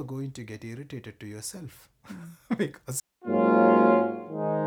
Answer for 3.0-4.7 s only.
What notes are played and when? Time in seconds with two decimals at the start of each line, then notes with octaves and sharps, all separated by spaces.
3.24 G#2 F#3 A#3 C#4 F4
4.26 G#2 D#3 G#3 D#4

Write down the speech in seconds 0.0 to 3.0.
are going to get irritated to yourself because